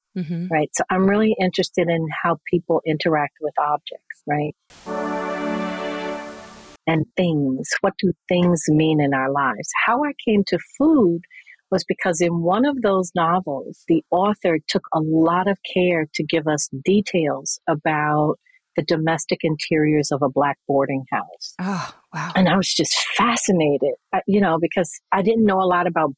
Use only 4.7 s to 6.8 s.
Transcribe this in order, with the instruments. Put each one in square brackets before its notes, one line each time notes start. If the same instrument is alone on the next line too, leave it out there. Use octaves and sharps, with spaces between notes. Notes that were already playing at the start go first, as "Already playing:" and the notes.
[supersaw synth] F#3 A3 D4 D5